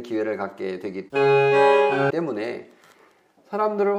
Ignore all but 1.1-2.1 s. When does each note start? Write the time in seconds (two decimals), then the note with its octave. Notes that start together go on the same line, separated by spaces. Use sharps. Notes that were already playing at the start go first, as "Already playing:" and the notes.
1.14 C#3 G#4
1.52 G3 C#4
1.91 C#3 G4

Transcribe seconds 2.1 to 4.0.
때문에 사람들을